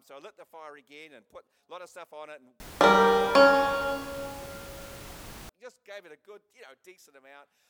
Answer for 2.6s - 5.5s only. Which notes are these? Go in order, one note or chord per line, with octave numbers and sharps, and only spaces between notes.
G3 A#4
C#4